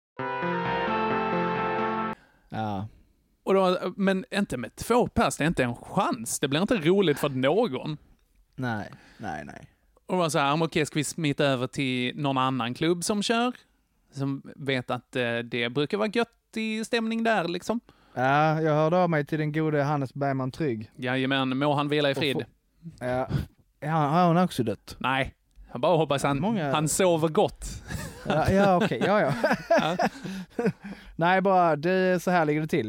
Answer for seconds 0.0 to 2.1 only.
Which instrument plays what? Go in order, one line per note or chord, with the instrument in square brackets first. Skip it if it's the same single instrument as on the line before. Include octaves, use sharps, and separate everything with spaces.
[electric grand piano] C3 [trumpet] B4
[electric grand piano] F3
[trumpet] A#4
[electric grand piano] C2
[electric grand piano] A3 [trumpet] A4
[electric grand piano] C3
F3
C2
A3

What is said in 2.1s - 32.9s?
Ja. Och då, men inte med två pers, det är inte en chans. Det blir inte roligt för någon. Nej, nej, nej. Och var så här, men okej, ska vi smita över till någon annan klubb som kör? Som vet att eh, det brukar vara gött i stämning där liksom. Ja, jag hörde av mig till den gode Hannes Bergman Trygg. Jajamän, må han vila i frid. Ja. ja, har hon också dött? Nej, jag bara hoppas han, Många- han sover gott. Ja, ja okej, ja, ja. Nej, bara det, så här ligger det till.